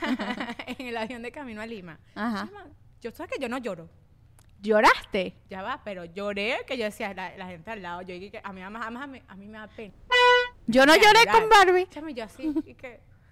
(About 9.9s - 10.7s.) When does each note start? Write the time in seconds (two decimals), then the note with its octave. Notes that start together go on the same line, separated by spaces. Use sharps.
10.12 B4